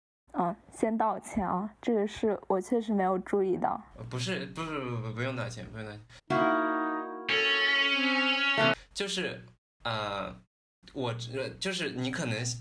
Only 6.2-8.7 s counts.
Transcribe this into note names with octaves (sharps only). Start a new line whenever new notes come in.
A#3 D#4 E4 F#4
C#4 A4
C4
C3 E3 A3 A#3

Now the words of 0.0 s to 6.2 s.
嗯，先道歉啊，这个是我确实没有注意到。呃不是，不是，不不不用道歉，不用道歉，